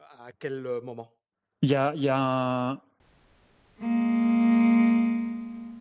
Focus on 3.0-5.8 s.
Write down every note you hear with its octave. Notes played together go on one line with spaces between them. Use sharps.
G#3 A#3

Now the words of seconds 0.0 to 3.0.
à quel euh, moment? Il y, a, il, y a un,